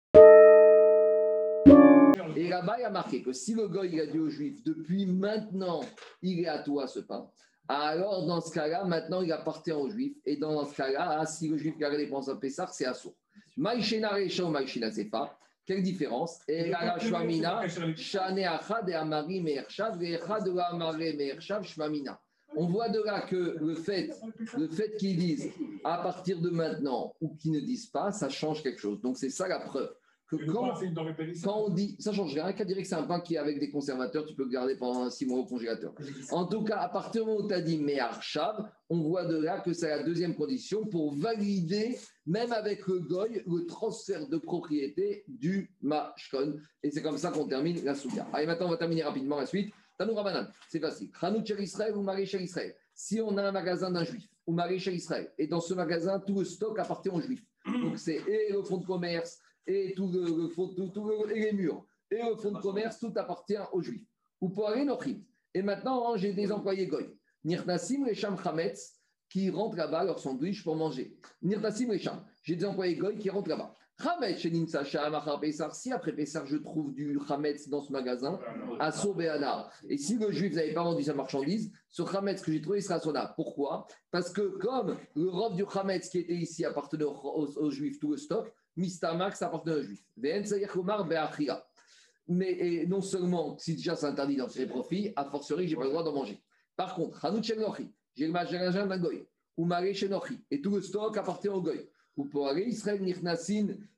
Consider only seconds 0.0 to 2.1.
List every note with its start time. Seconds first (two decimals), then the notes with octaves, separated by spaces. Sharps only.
0.15 A4 D#5
1.66 C#4 D4 F4 C#5 D5